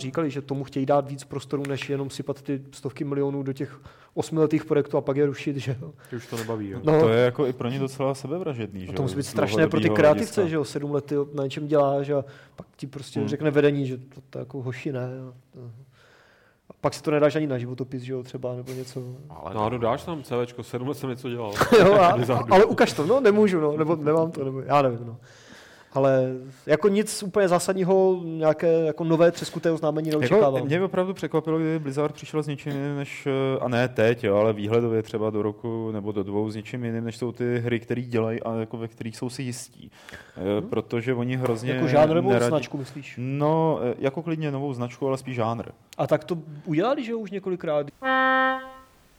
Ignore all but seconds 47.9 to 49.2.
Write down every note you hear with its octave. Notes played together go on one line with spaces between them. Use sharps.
C4